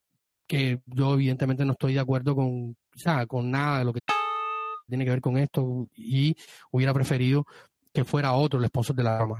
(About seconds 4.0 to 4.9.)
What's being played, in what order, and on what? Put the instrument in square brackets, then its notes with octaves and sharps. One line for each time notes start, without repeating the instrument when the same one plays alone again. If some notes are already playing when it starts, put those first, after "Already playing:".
[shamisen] G#4 [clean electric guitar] A4 [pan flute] D#6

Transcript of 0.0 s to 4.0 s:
que yo evidentemente no estoy de acuerdo con, o sea, con nada de lo que